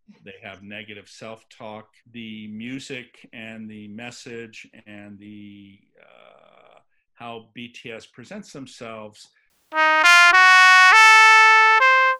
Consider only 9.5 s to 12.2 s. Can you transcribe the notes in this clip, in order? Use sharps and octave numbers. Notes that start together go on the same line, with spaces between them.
D#4
F4
F#4
A4
C5